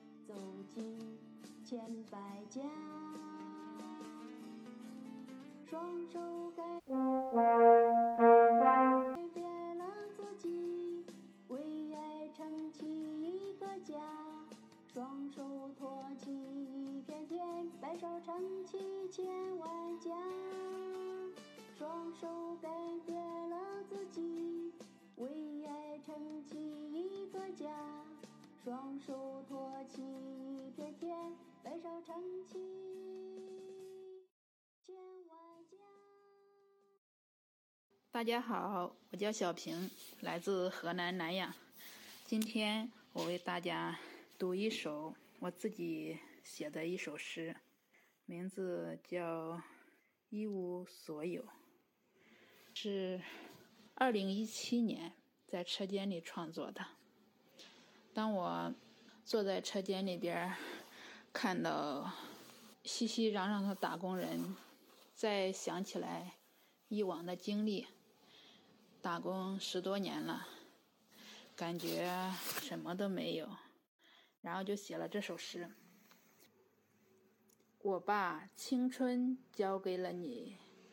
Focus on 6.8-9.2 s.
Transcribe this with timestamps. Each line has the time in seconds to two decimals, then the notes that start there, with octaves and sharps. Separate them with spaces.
6.90 C4
7.34 A#3
8.18 A#3
8.60 C4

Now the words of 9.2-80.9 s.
变了自己，为爱撑起一个家，双手托起一片天，白手撑起千万家。双手改变了自己，为爱撑起一个家。双手托起一片天，白手撑起大家好，我叫小平，来自河南南阳。今天我为大家读一首我自己写的一首诗，名字叫《一无所有》。是二零一七年在车间里创作的。当我坐在车间里边，看到熙熙攘攘的打工人，再想起来以往的经历，打工十多年了，感觉什么都没有，然后就写了这首诗。我把青春交给了你。